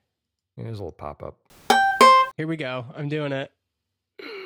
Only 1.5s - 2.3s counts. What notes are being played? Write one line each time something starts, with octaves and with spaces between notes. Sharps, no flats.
G5
C5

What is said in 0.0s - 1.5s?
Yeah, There's a little pop up.